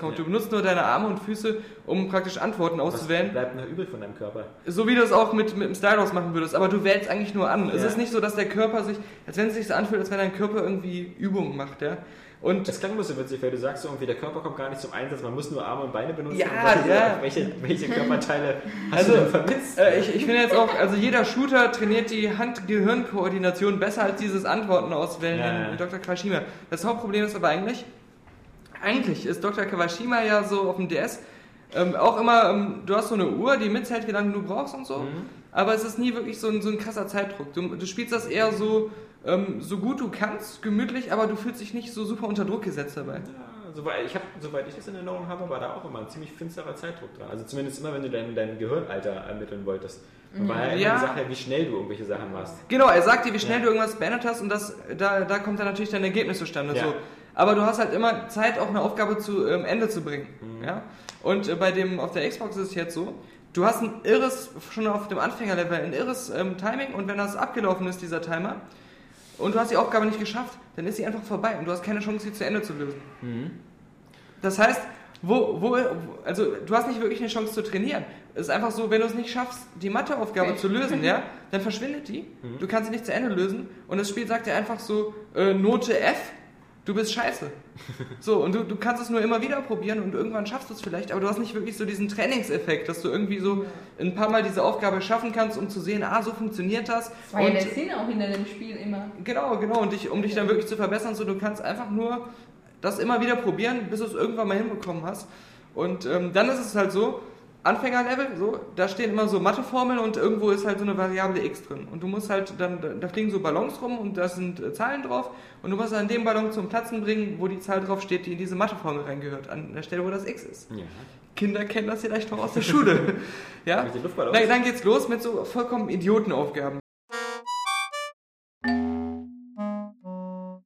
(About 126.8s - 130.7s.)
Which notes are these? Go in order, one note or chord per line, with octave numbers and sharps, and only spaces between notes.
A#3 B3
B5
G5 C#6 D6
D5
E2 B3 F5
G#3
F#3